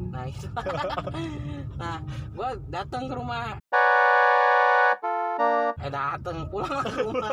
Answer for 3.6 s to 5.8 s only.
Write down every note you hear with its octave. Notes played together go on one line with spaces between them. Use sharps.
B4 C#5 D5 F#5 G#5 A#5
F4 A4
A#3 D4 A#5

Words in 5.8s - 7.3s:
Eh datang. Pulang ke rumah.